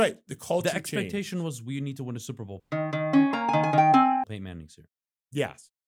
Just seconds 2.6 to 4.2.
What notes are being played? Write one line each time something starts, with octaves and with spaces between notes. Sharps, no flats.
D#3
D#3
C#4
A#3 A#5
D#3 G#5
G#5
D#3 G5
C4 G#5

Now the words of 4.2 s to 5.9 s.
Peyton Manning's here. Yes,